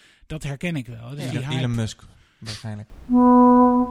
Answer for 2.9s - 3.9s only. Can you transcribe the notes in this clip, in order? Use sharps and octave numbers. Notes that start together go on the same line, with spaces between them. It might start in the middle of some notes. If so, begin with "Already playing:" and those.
B3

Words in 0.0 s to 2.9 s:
dat herken ik wel. Dus Ja. die Elon Musk, waarschijnlijk.